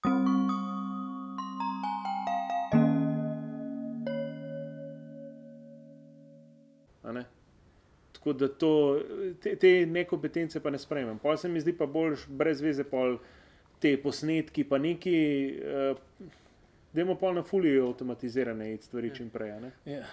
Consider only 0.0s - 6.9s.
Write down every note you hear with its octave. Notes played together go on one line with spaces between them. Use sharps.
G3 C4 D#6
C#6
D#6
C6
A#5
G#5
G5
F5
F5
D#3 A#3 C#4 D#5
C#5